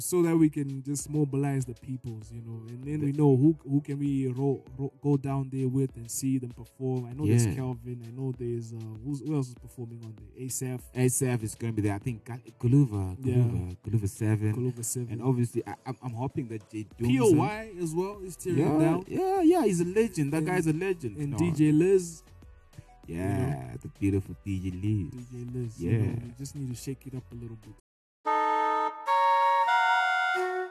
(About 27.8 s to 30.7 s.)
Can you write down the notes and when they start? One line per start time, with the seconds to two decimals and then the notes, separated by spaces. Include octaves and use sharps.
28.26 D#4 A4
29.07 C#5 A#5
29.67 F5 F#5
30.35 F#4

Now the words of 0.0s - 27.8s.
so that we can just mobilize the peoples. You know, and then we know who who can we go down there with and see them perform. I know Yeah. there's Calvin. I know there's uh, who's, who else is performing on there? ASAP, ASAP is going to be there. I think Gal- Guluva, Yeah. Guluva 7. Clover Seven, And obviously, I, I'm, I'm hoping that J. POY as well is tearing Yeah, down. yeah, yeah, he's a legend. That And- guy's a legend. And No. DJ Liz, Yeah, the beautiful DJ Liz. DJ Liz. Yeah. You, know, you just need to shake it up a little bit.